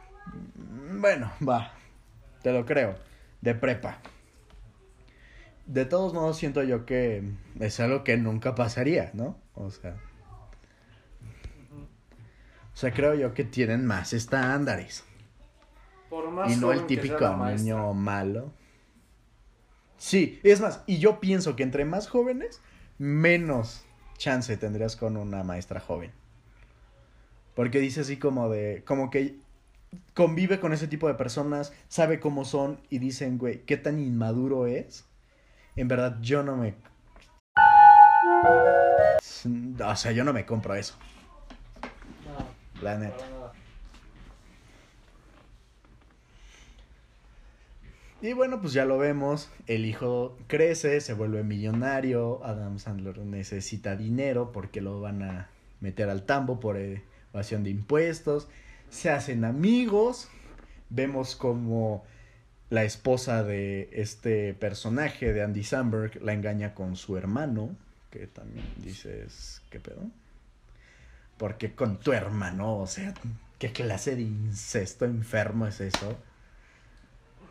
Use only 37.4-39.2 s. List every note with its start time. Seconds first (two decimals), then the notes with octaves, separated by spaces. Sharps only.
37.57 G#5 A5 F#6
38.23 F4
38.44 B4 F5 F#5
38.63 C#5
38.97 D#5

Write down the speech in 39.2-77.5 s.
O sea, yo no me compro eso, No, la neta. para nada. Y bueno, pues ya lo vemos. El hijo crece, se vuelve millonario. Adam Sandler necesita dinero porque lo van a meter al tambo por evasión de impuestos. Se hacen amigos. Vemos como la esposa de este personaje de Andy Samberg la engaña con su hermano. Que también dices, ¿qué pedo? Porque con tu hermano, o sea, ¿qué clase de incesto enfermo es eso?